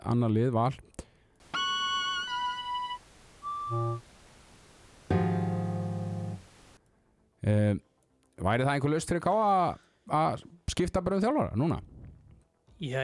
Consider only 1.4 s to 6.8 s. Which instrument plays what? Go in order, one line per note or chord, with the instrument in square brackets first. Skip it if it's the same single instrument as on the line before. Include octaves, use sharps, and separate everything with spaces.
[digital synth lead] C#6 [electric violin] F#6
[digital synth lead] B5
[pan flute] D6
[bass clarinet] A#2
[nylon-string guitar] G#2 D#3 F3 F#4 G4 C5